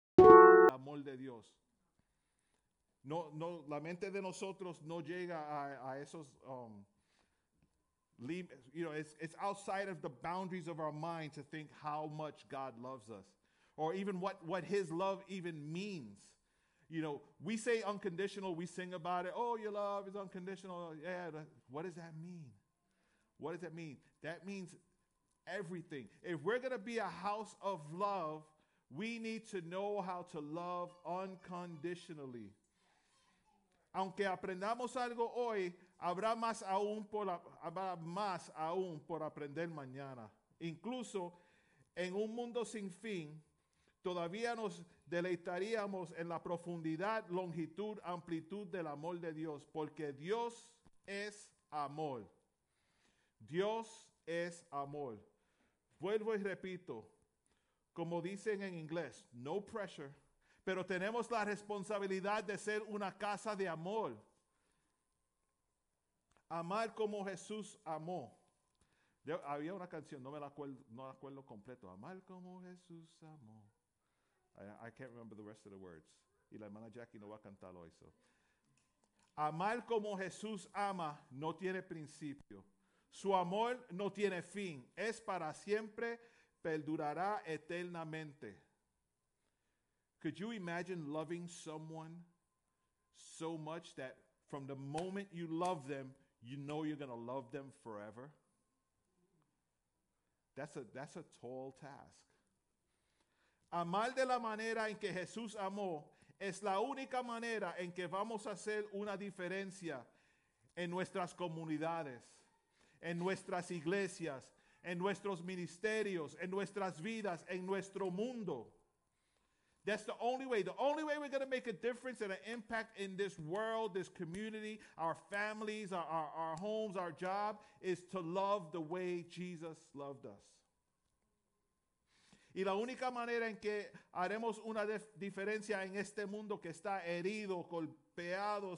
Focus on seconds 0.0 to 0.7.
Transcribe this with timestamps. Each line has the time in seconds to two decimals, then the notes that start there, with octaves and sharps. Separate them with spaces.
0.19 F#4
0.24 A4
0.30 F4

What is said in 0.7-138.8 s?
amor de Dios. No, no, la mente de nosotros no llega a, a esos, um, you know, it's, it's outside of the boundaries of our mind to think how much God loves us, or even what, what His love even means. You know, we say unconditional, we sing about it. Oh, your love is unconditional. Yeah, what does that mean? What does that mean? That means everything. If we're going to be a house of love, we need to know how to love unconditionally. Aunque aprendamos algo hoy, habrá más aún por, más aún por aprender mañana. Incluso en un mundo sin fin, todavía nos deleitaríamos en la profundidad, longitud, amplitud del amor de Dios, porque Dios es amor. Dios es amor. Vuelvo y repito, como dicen en inglés, no pressure, pero tenemos la responsabilidad de ser una casa de amor. Amar como Jesús amó. Había una canción, no me la acuerdo, no la acuerdo completo. Amar como Jesús amó. I, can't remember the rest of the words. Y la hermana Jackie no va a cantar hoy. Amar como Jesús ama no tiene principio. Su amor no tiene fin. Es para siempre, perdurará eternamente. Could you imagine loving someone so much that from the moment you love them, you know you're going to love them forever? That's a, that's a tall task. Amar de la manera en que Jesús amó es la única manera en que vamos a hacer una diferencia en nuestras comunidades, en nuestras iglesias, en nuestros ministerios, en nuestras vidas, en nuestro mundo. That's the only way. The only way we're going to make a difference and an impact in this world, this community, our families, our, our, our homes, our job, is to love the way Jesus loved us. Y la única manera en que haremos una diferencia en este mundo que está herido, golpeado,